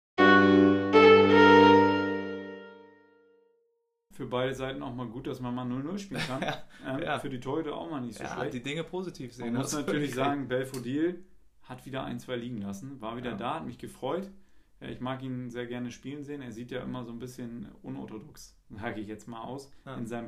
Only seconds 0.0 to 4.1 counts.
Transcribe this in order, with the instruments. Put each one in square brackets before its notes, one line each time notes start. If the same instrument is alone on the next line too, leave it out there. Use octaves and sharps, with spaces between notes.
[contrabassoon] G2 [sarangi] F#4
[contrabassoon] G2 [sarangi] A4
[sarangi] A#4